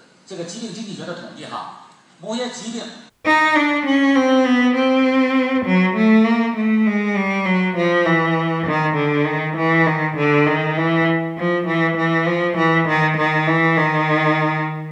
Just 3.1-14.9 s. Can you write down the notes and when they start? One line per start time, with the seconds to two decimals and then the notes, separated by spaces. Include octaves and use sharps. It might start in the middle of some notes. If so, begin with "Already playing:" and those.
3.26 D#4
3.56 D4
3.85 C#4
4.16 C4
4.46 B3
4.75 C4
5.65 F#3
5.96 A3
6.25 A#3
6.56 A3
6.86 G#3
7.16 G3
7.45 F#3
7.76 F3
8.06 E3
8.66 D#3
8.96 D3
9.26 D#3
9.56 E3
9.86 D#3
10.17 D3
10.47 D#3
10.77 E3
11.37 F3
11.66 E3
11.97 E3
12.26 F3
12.57 E3
12.88 D#3
13.17 D#3
13.47 E3
13.77 D#3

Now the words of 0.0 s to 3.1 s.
这个疾病经济学的统计哈，某些疾病